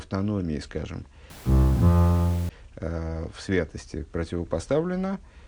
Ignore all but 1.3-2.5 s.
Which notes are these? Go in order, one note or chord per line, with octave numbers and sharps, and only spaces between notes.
C2
F2